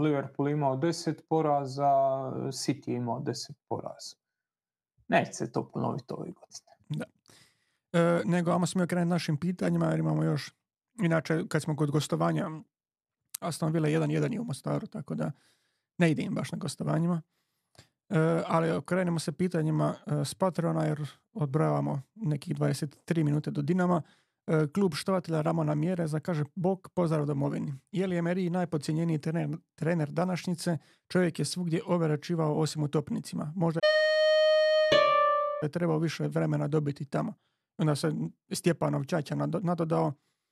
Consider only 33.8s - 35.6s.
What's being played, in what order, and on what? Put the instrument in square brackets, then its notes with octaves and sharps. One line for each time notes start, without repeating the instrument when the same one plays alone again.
[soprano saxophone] D#5
[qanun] C#5 D5